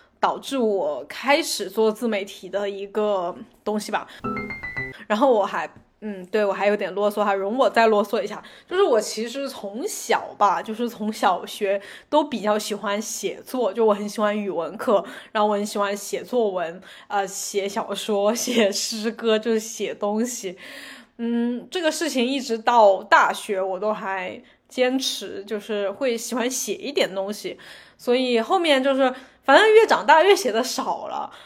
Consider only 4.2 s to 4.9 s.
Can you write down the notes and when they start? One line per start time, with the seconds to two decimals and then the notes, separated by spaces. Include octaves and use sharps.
4.23 C3 G#3 B3 E6
4.37 C7
4.50 C7
4.63 B6
4.77 C3 B6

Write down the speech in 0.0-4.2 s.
导致我开始做自媒体的一个东西吧。